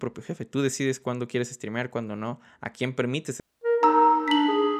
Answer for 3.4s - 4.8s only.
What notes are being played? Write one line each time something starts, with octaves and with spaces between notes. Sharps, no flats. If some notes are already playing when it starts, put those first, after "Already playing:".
A#4
D#4 A#5 E6
D4 B6 F#7
G#4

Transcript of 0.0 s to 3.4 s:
propio jefe, tú decides cuándo quieres streamear, cuándo no, a quién permites